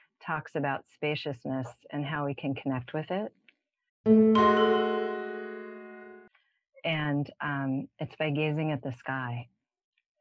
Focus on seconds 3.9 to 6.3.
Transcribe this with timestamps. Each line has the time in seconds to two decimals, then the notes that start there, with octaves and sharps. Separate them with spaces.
4.06 A3
4.35 G#3 F#4 C6
4.57 A4